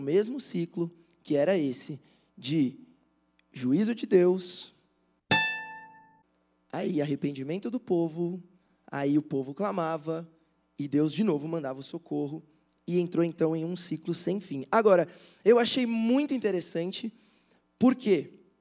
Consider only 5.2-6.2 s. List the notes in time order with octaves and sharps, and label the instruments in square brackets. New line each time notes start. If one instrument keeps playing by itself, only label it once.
[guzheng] A5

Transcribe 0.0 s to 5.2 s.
mesmo ciclo que era esse de juízo de Deus,